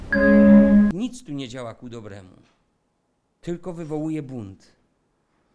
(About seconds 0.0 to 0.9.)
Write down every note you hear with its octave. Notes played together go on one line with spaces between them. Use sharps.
G#3 C#4 G#6